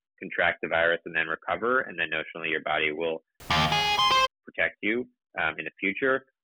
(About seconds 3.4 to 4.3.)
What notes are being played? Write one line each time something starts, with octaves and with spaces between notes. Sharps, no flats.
D#2
G#4
C6
C5